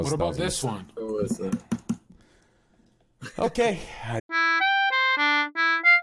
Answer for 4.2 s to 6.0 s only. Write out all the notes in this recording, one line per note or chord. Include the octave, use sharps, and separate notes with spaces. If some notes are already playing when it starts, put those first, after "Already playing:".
E4
G5
C5
D4
E4
F5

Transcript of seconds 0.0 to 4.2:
was, What that about was this one? Okay, uh,